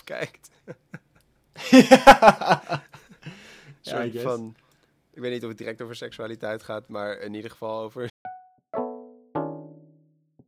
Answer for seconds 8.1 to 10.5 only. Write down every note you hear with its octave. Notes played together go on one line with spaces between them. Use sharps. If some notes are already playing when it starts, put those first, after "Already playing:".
F#5
B3 A4 C#5 E5
D#3 C#4 D4 F4 G#4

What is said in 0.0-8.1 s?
kijkt. ja, I soort guess. van, ik weet niet of het direct over seksualiteit gaat, maar in ieder geval over een